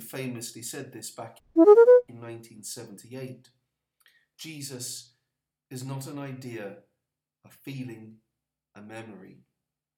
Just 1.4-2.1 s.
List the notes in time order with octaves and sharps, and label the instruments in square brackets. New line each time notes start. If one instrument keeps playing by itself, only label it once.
[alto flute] E4
G#4
A#4
B4